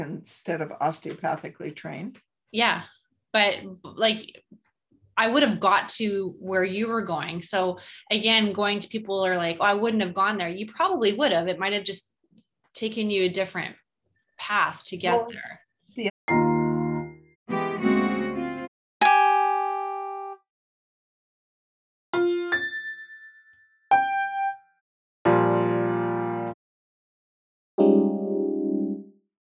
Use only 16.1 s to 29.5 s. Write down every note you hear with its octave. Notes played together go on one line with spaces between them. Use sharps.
D#2 D#3 F4 A#5 C7
E3 G#3 B3 G4
D2 G#3 A#3 C4 C#4 F#4
C4 F4
G4 G#5
F4
A6
G5
A#2 F3 G3 F4
G3 G#3 C#4 D#4 F4 G4